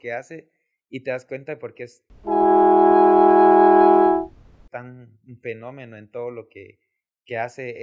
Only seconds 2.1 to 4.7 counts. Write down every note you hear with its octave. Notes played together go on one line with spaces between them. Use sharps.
G#3 E4 F#4 G#5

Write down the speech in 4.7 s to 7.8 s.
tan un fenómeno en todo lo que, que hace